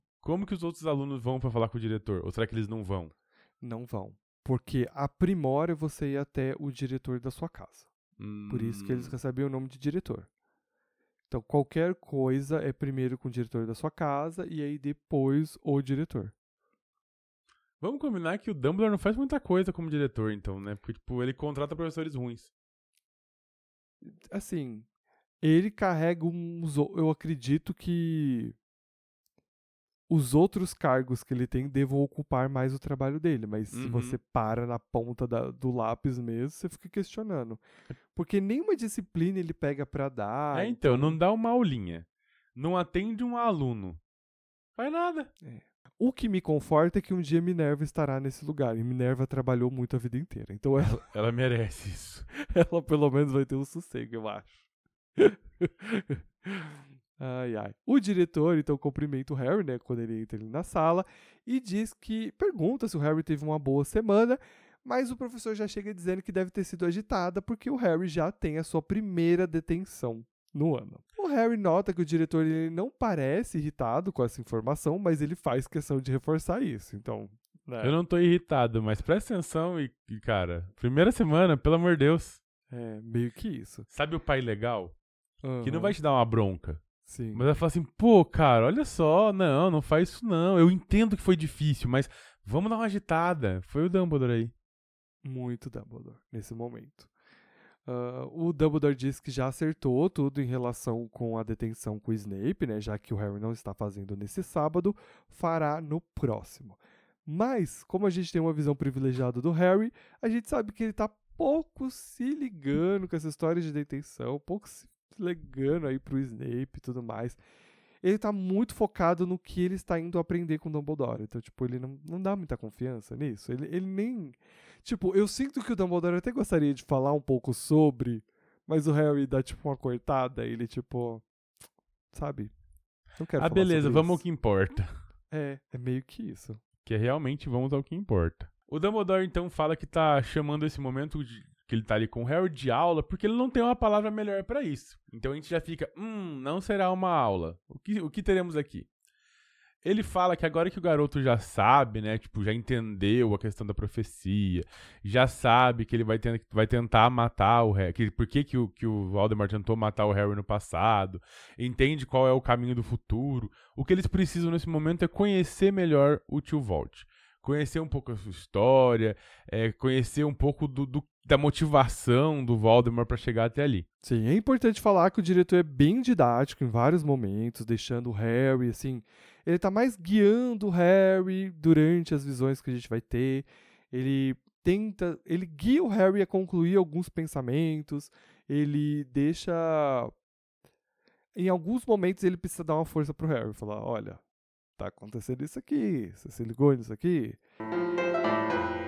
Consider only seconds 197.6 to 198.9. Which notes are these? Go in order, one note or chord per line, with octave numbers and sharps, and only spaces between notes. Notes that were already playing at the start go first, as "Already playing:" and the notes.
Already playing: A2
F3
F3 C5
E5
A2 D5
F2 B4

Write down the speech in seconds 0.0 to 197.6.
Como que os outros alunos vão pra falar com o diretor? Ou será que eles não vão? Não vão. Porque a primora é você ir até o diretor da sua casa. Por isso que eles Hum, recebem o nome de diretor. Então, qualquer coisa é primeiro com o diretor da sua casa e aí depois o diretor. Vamos combinar que o Dumbledore não faz muita coisa como diretor, então, né? Porque, tipo, ele contrata professores ruins. Assim, ele carrega uns. Eu acredito que os outros cargos que ele tem devam ocupar mais o trabalho dele, mas se Uhum. você para na ponta da- do lápis mesmo, você fica questionando. Porque nenhuma disciplina ele pega pra dar. é, então, não dá uma aulinha. Não atende um aluno. Faz nada. O que me conforta é que um dia Minerva estará nesse lugar. E Minerva trabalhou muito a vida inteira. Então ela, Ela merece isso. ela pelo menos vai ter um sossego, eu acho. ai, ai. O diretor, então, cumprimenta o Harry, né? Quando ele entra ali na sala. E diz que. Pergunta se o Harry teve uma boa semana. Mas o professor já chega dizendo que deve ter sido agitada porque o Harry já tem a sua primeira detenção no ano. O Harry nota que o diretor ele não parece irritado com essa informação, mas ele faz questão de reforçar isso. Então, né? Eu não tô irritado, mas presta atenção e, e, cara, primeira semana, pelo amor de Deus. É, meio que isso. Sabe o pai legal? Que não vai te dar uma bronca. Sim. Mas vai falar assim, pô, cara, olha só, não, não faz isso não. Eu entendo que foi difícil, mas vamos dar uma agitada. Foi o Dumbledore aí. Muito Dumbledore nesse momento. Uh, o Dumbledore diz que já acertou tudo em relação com a detenção com o Snape, né? Já que o Harry não está fazendo nesse sábado, fará no próximo. Mas, como a gente tem uma visão privilegiada do Harry, a gente sabe que ele está pouco se ligando com essa história de detenção, pouco se ligando aí pro Snape e tudo mais. Ele tá muito focado no que ele está indo aprender com o Dumbledore. Então, tipo, ele não, não dá muita confiança nisso. Ele, ele nem. Tipo, eu sinto que o Dumbledore até gostaria de falar um pouco sobre, mas o Harry dá, tipo, uma cortada. Ele, tipo. Sabe? Não quero Ah, beleza, vamos ao que importa. É, é meio que isso. Que é realmente vamos ao que importa. O Dumbledore então fala que tá chamando esse momento de, que ele tá ali com o Harry de aula, porque ele não tem uma palavra melhor para isso. Então a gente já fica, hum, não será uma aula. O que, o que teremos aqui? Ele fala que agora que o garoto já sabe, né, tipo, já entendeu a questão da profecia, já sabe que ele vai, ter, vai tentar matar o Harry, que, por que, que, o, que o tentou matar o Harry no passado, entende qual é o caminho do futuro. O que eles precisam nesse momento é conhecer melhor o tio Volt conhecer um pouco a sua história, é, conhecer um pouco do, do, da motivação do Voldemort para chegar até ali. Sim, é importante falar que o diretor é bem didático em vários momentos, deixando o Harry, assim, ele tá mais guiando o Harry durante as visões que a gente vai ter. Ele tenta, ele guia o Harry a concluir alguns pensamentos, ele deixa em alguns momentos ele precisa dar uma força pro Harry, falar, olha, tá acontecendo isso aqui, você se ligou nisso aqui?